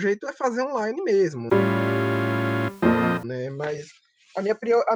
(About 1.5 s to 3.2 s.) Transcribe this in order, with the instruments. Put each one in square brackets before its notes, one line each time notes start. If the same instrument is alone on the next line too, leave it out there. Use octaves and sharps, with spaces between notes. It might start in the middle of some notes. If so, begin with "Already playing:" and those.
[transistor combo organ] A2 C#4 F4 [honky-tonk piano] G3
[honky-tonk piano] F2 A#2 [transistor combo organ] F3 C4 D#5